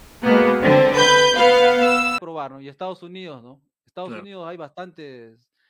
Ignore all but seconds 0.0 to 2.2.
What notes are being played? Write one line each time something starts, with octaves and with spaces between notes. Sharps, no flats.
B2 G#3 A#3 B3
D3 C4
B4 B5 G6
B3 F5
E6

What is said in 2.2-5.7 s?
probar, ¿no? Y Estados Unidos, ¿no? Estados Unidos hay bastantes